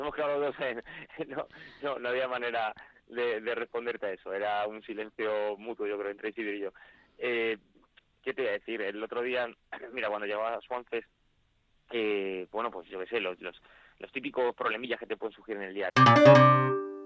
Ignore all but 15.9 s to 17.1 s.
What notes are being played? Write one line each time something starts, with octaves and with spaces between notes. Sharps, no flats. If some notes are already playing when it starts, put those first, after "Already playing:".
C3
A#2
D4
C#3
C3